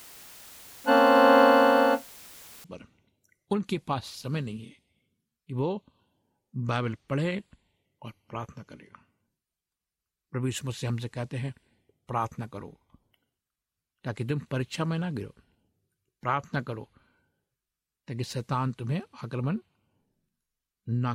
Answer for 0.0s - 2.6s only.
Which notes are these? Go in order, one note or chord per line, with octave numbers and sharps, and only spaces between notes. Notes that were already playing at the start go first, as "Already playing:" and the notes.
A#3 C4 C#4 C5 A5 F#6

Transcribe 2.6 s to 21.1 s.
पर। उनके पास समय नहीं है कि वो बाइबल पढ़े और प्रार्थना करेगा प्रभु यीशु से हमसे कहते हैं, प्रार्थना करो, ताकि तुम परीक्षा में ना गिरो। प्रार्थना करो, ताकि शैतान तुम्हें आक्रमण ना